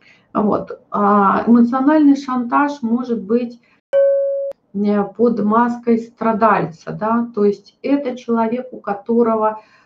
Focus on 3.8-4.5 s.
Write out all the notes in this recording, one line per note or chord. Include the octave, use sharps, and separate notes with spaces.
C#5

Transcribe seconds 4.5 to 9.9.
э, под маской страдальца, да, то есть это человек, у которого